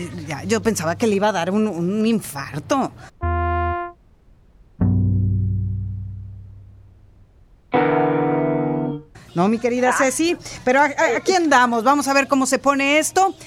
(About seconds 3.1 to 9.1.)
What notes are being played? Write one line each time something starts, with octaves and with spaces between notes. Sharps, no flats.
E2 F4
B1 G2 F#3 B3
E2 D3 B3 A#4